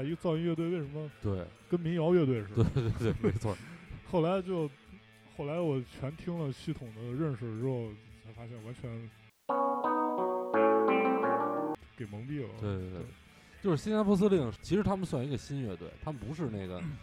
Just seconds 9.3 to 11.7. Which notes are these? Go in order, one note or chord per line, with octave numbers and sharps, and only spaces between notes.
B3 C#4
B3 D#4
F#3
A2 C#4
G3 C4
C4
A#2 C#4
D4
D#3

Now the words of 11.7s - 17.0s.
给蒙蔽了。对对对，就是新加坡司令，其实他们算一个新乐队，他们不是那个